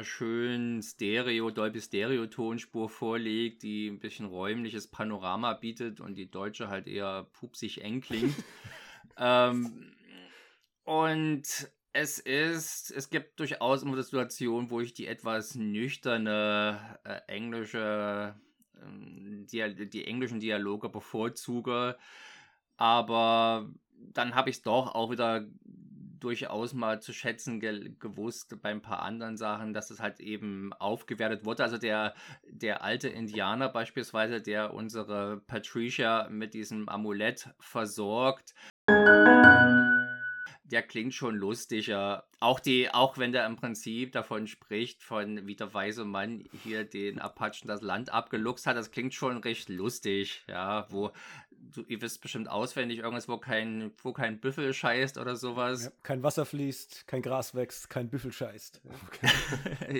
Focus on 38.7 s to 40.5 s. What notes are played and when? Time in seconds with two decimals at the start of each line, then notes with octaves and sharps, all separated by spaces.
38.88 G#3 G#6
39.06 D#4 F#6
39.26 B3 G#6
39.44 B2 F#6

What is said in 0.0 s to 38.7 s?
schönen Stereo, Dolby Stereo Tonspur vorliegt, die ein bisschen räumliches Panorama bietet und die deutsche halt eher pupsig eng klingt. ähm, und es ist, es gibt durchaus immer Situationen, wo ich die etwas nüchterne äh, englische, äh, die, die englischen Dialoge bevorzuge. Aber dann habe ich es doch auch wieder durchaus mal zu schätzen ge gewusst bei ein paar anderen Sachen, dass es halt eben aufgewertet wurde. Also der, der alte Indianer beispielsweise, der unsere Patricia mit diesem Amulett versorgt,